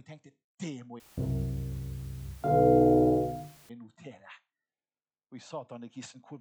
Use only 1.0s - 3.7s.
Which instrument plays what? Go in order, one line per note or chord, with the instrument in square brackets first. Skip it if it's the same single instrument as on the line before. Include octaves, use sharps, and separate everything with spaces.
[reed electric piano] C2 F#2 C3
[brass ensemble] B1 [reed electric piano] D3 F5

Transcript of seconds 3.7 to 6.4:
jeg notere. Og jeg sa til Anne Kissen hvor